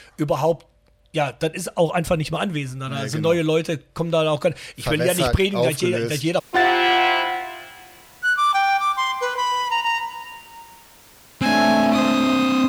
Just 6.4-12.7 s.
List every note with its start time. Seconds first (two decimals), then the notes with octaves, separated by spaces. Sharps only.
6.54 C3 E4 F4 F#5 A6
8.23 F#6
8.37 D6
8.54 G5
8.80 D6
8.97 C6
9.21 B4
9.37 B5
9.71 A#5
9.83 A#5
11.41 A3 C4 D4 G#5
11.94 C5 D#6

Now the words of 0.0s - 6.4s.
überhaupt ja, das ist auch einfach nicht mehr anwesend. Also genau. neue Leute kommen da auch gar Ich will ja nicht predigen, dass jeder, dass jeder